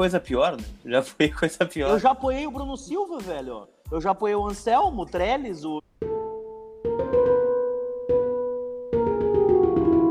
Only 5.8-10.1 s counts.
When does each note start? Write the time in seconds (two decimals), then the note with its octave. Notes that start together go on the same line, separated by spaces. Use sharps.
6.02 A4
6.85 A#4
6.99 C5
7.13 B4
7.26 B4
8.09 B4
8.93 A#4
9.07 G#4
9.21 G#4
9.34 G4
9.49 F#4
9.63 F4
9.76 E4
9.85 F4
9.93 E4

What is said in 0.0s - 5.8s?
coisa pior, né? Já apoiei coisa pior. Eu já apoiei o Bruno Silva, velho. Eu já apoiei o Anselmo, o Trellis, o...